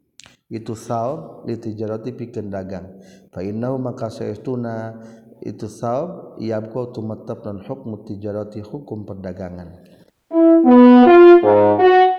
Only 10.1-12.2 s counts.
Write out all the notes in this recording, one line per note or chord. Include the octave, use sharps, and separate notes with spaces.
E4
B3
F4
G#2
F#4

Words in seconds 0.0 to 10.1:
itu sal litijarati pikeun dagang. Fa innahu maka saestuna itu sab yabqa tumattab dan hukmu tijarati hukum perdagangan.